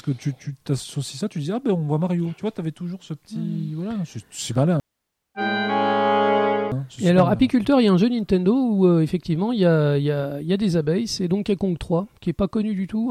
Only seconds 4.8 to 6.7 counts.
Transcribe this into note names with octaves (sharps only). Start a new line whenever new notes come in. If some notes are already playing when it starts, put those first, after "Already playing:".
A2 G#3 G5
C#4